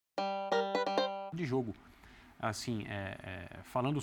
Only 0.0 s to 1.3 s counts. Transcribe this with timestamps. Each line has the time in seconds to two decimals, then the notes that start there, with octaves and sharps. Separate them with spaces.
0.18 G3
0.52 G3 A#4
0.75 B4
0.86 G3
0.98 C5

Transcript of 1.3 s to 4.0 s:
de jogo. Assim, é, é, falando